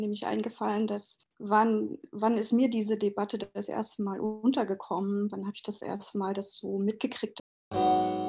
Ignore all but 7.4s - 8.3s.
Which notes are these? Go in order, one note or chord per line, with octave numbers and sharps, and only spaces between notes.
G#2 F#3 B3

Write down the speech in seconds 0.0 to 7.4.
nämlich eingefallen, dass wann, wann ist mir diese Debatte das erste Mal untergekommen? Wann habe ich das erste Mal das so mitgekriegt,